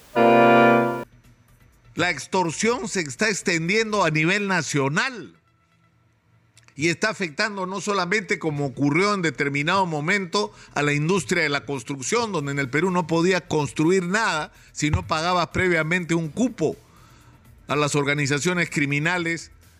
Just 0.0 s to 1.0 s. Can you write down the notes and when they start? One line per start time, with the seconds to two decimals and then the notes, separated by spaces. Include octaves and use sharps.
0.17 C3 A#3 F4 B4 D5